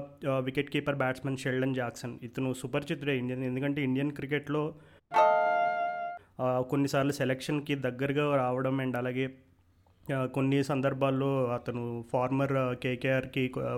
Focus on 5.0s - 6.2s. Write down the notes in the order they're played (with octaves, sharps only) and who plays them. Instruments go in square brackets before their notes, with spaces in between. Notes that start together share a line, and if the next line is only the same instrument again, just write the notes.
[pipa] A3 A4 D#5 [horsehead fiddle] F5